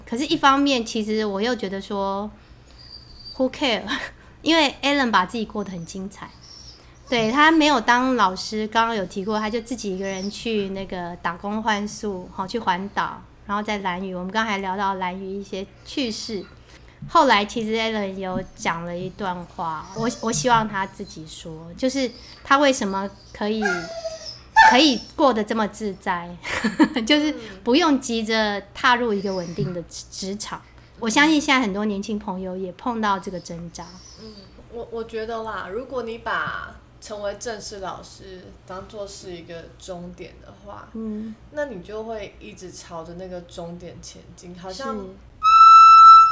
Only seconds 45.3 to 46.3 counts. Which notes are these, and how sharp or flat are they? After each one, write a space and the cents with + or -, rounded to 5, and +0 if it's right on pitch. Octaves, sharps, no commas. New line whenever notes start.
E6 +10